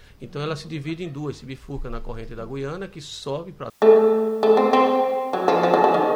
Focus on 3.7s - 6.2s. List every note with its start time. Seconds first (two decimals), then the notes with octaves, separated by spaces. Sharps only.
3.82 A3
4.43 A3
4.57 C4
4.73 C4
5.33 F#3
5.48 F3
5.63 F3
5.74 F#3
5.84 F3
5.94 D#3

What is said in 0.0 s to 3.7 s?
então, ela se divide em duas: se bifurca na corrente da Guiana, que sobe para